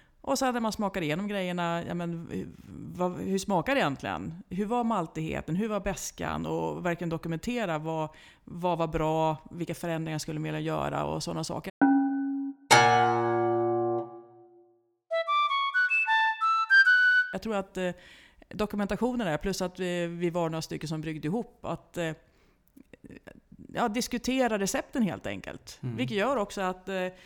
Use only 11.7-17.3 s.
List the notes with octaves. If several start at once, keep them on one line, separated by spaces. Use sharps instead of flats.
C#4
A#2 F#5 G#5
E5
D6
C#6
F#6
E7
A5
E6
G6
F#6